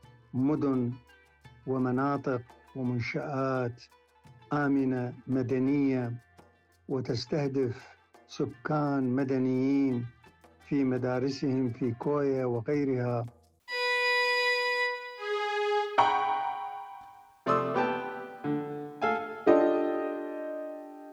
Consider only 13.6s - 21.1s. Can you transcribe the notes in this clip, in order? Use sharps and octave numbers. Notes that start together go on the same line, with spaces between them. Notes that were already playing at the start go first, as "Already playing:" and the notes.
B4 B5
G#4
F#5 G5 A#5 B5 C#6
C3 A3 D5 C6 D#6 E6
B3 G4 G5 A5
D3
A4 F5 G#5
D4 F4 G4 A4 D#5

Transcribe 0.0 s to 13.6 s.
مدن ومناطق ومنشآت آمنة مدنية وتستهدف سكان مدنيين في مدارسهم في كويا وغيرها